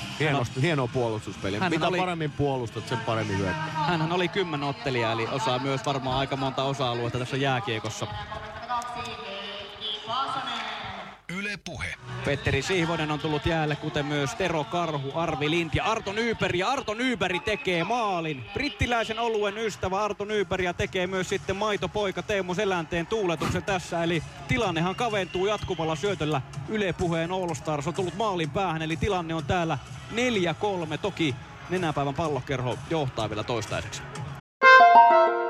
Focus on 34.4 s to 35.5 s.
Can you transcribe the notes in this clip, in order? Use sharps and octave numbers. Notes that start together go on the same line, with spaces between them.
A#4 C5
F5
A#5
F4 E5
A#4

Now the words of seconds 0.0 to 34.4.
Hienosti, hieno puolustuspeli. Hän Mitä oli- paremmin puolustat, sen paremmin hyökkää. Hänhän oli kymmen ottelija, eli osaa myös varmaan aika monta osa-aluetta tässä jääkiekossa. Yle Puhe. Petteri Sihvonen on tullut jäälle, kuten myös Tero Karhu, Arvi Lind ja Arto Nyyperi. Ja Arto Nyyperi tekee maalin. Brittiläisen oluen ystävä Arto Nyyperi ja tekee myös sitten maitopoika Teemu Selänteen tuuletuksen tässä. Eli tilannehan kaventuu jatkuvalla syötöllä. Yle Puheen All Stars on tullut maalin päähän, eli tilanne on täällä 4-3. Toki nenäpäivän pallokerho johtaa vielä toistaiseksi.